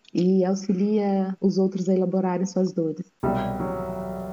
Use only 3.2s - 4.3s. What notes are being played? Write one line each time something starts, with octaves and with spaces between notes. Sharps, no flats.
C2 B2 F#3 G3
F#3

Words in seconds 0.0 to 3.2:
e auxilia os outros a elaborarem suas dores.